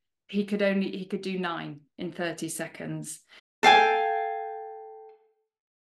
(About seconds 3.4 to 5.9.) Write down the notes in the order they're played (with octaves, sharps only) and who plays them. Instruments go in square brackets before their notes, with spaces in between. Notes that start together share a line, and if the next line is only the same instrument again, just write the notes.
[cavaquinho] A4 F5 G5 G#5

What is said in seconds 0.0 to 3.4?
he could only, he could do nine in 30 seconds.